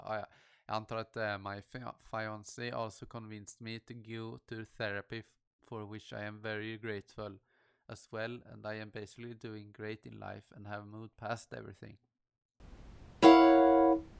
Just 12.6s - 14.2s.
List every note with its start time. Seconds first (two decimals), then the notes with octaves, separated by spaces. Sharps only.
13.22 E4 A#4 C#5 F5 F#5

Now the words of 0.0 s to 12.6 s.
Ah, ja. Jag antar att det är my fi- fiancé also convinced me to go to therapy for which I am very grateful as well and I am basically doing great in life and have moved past everything.